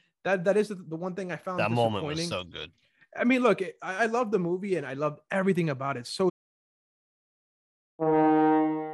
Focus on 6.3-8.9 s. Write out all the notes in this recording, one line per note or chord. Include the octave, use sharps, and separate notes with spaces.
D#3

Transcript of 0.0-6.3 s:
that that is the one thing i found That moment was so good. I mean, look, I, I love the movie and I loved everything about it so